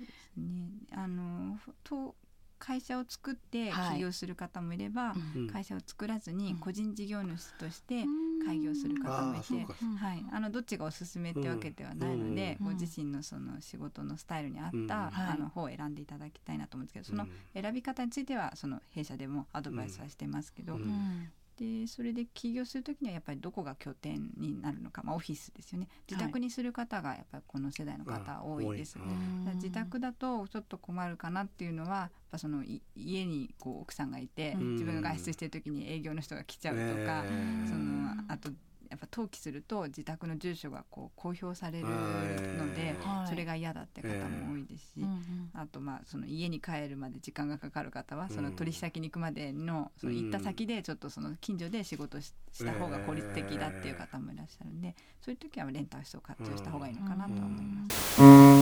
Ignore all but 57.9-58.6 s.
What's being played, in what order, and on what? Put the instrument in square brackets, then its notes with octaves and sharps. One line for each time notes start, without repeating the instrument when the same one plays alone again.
[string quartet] C#3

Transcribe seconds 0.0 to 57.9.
ね、あのと会社を作ってはい。起業する方もいれば、うん。会社を作らずに個人事業主としてうん。開業する方もいて、うかはい、あのどっちがおすすめってわけではないので、うん。ご自身のその仕事のスタイルに合った、うん。あはい。の方を選んでいただきたいなと思うんですけどそのうん。選び方についてはその弊社でもアドバイスはしてますけど、うん。うんでそれで起業する時にはやっぱりどこが拠点になるのか、まあ、オフィスですよね。自宅にする方がやっぱりこの世代の方多いです、あ多いだから自宅だとちょっと困るかなっていうのはやっぱそのい家にこう奥さん。がいてん自分が外出してる時に営業の人が来ちゃうとか、えーそのあとやっぱ登記すると自宅の住所がこう公表されるので、はい。それが嫌だって方も多いですし、あとまあその家に帰るまで時間がかかる方はその取引先に行くまでのその行った先でちょっとその近所で仕事しした方が効率的だっていう方もいらっしゃるんでそういう時はレンタル室を活用した方がいいのかなとは思います。